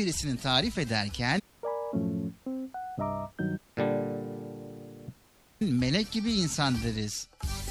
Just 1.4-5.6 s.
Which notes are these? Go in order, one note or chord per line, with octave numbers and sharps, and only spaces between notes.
A#4 D5 G#5 B5
F#2 A2 F3 A3 C#4
C4
F#5
C2 G2 D#5 E5 A#5 D6
G2 D#3 F#3 D#4 G6
A#2 D3 G3 D4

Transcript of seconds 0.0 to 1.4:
birisini tarif ederken